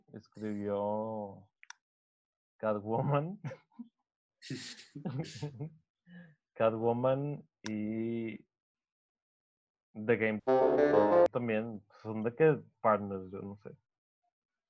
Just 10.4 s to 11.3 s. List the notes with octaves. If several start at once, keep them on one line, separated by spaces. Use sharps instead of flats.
C3
D2
D3
G#2
F3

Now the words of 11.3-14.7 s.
también. Son de qué partners, yo no sé.